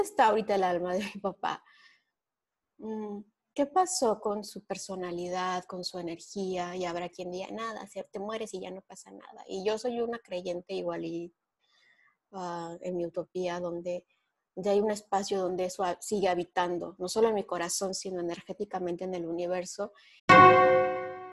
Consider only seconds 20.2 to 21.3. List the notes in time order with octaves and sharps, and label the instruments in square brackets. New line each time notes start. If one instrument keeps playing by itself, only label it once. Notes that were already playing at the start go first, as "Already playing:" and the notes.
[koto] F#4 C5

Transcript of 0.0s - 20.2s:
está ahorita el alma de mi papá? Mm, ¿Qué pasó con su personalidad, con su energía? Y habrá quien diga, nada, te mueres y ya no pasa nada. Y yo soy una creyente igual y ah, en mi utopía donde ya hay un espacio donde eso sigue habitando, no solo en mi corazón, sino energéticamente en el universo